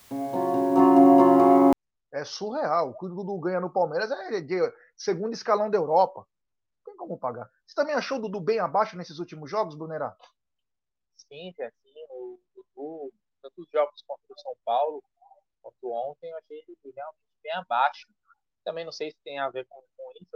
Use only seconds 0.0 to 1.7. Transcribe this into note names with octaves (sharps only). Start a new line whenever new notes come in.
C#3
F#3 C#4 F4
C#3
F#3 C#4 F4
C#3
F#3 C#4 F4
C#3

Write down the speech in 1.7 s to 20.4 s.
é surreal. O que o Dudu ganha no Palmeiras é de segundo escalão da Europa. Não tem como pagar. Você também achou o Dudu bem abaixo nesses últimos jogos, Brunerá? Sim, sim. O Dudu, tanto os jogos contra o São Paulo quanto ontem, eu achei ele realmente bem abaixo. Também não sei se tem a ver com, com isso.